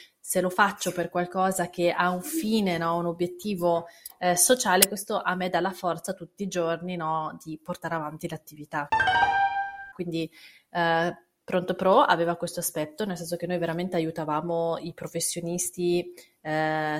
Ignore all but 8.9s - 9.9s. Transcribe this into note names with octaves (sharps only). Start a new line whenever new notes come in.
A5
G6
F#5
A#5
G5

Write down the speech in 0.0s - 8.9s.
se lo faccio per qualcosa che ha un fine, no, un obiettivo eh, sociale, questo a me dà la forza tutti i giorni no, di portare avanti l'attività.